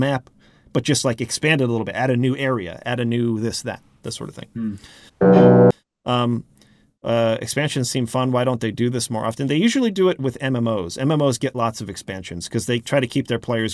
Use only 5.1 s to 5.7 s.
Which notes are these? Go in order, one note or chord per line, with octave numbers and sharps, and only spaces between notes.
B1 G2
G2 B2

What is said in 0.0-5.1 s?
map, but just like expand it a little bit, add a new area, add a new this, that, this sort of thing. Hmm.